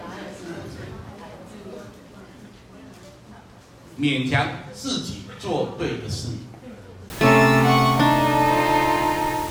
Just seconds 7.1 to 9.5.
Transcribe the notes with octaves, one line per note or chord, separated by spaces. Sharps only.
C3 A3 C#4 A#4 E6 A6
F#5 C#6
D4 D#4 A4
F4 C5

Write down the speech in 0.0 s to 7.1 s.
勉强自己做对的事，